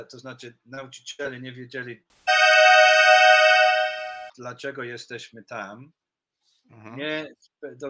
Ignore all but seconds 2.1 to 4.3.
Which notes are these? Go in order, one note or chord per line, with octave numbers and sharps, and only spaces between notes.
D#5 F#5 G6 E7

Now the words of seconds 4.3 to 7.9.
dlaczego jesteśmy tam. Mhm. Nie, do,